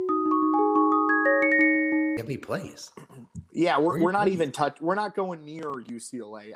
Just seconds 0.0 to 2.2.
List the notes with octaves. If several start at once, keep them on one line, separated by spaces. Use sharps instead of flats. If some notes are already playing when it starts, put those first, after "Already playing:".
Already playing: F#4
D#4 D#6
D#4
C#6
D#4
G#5
G#4
D#4 C#6
D#4 D#6
D#4 G#6
C#5 A#6
D#4 C#7
A#6
D#4 C#7
D#4
D#4